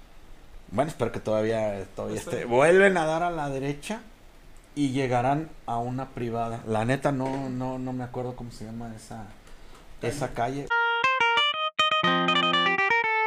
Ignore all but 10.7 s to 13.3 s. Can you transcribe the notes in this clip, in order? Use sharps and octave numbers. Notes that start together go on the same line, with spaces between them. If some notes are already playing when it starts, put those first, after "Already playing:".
Already playing: A#4
C5
A#4
D5
D#5
D#5
D#5
F3 C4 D#5
D#5
D5
D#5
D5
G4
G4
A#4
A4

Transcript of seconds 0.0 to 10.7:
Bueno, espero que todavía, todavía esté. Vuelven a dar a la derecha y llegarán a una privada. La neta no, no, no me acuerdo cómo se llama esa, esa calle.